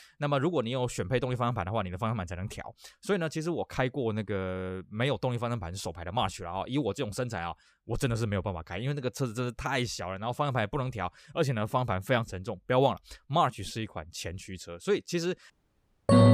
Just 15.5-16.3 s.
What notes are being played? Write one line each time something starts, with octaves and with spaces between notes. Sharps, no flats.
A2 F#3 B3 C#5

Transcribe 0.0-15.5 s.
那么如果你有选配动力方向盘的话，你的方向盘才能调。所以呢，其实我开过那个没有动力方向盘手排的 March 了啊，以我这种身材啊，我真的是没有办法开，因为那个车子真的太小了，然后方向盘也不能调，而且呢，方向盘非常沉重。不要忘了，March 是一款前驱车，所以其实